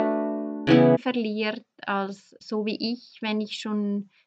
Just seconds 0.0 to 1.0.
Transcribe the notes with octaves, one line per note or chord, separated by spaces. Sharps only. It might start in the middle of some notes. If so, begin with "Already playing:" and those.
Already playing: A3 D4 F#4 B4
C#3 E3 B3 E4